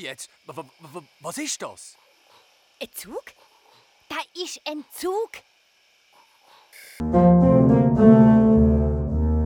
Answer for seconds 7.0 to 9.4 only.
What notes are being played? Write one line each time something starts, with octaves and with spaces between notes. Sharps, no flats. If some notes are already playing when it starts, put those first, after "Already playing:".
Already playing: D#2
F3
D2 C3 C4
A#3
D2 C3 A3
D2 C3
D#2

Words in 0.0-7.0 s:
jetzt. W w- w- was ist das? Ein Zug? Da ist ein Zug.